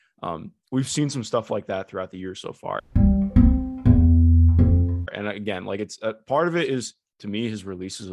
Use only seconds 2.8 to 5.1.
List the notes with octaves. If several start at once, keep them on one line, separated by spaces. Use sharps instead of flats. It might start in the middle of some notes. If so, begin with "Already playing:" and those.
G3
C4
E2
F2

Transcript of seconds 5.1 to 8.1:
And again, like it's uh, part of it is to me, his release is a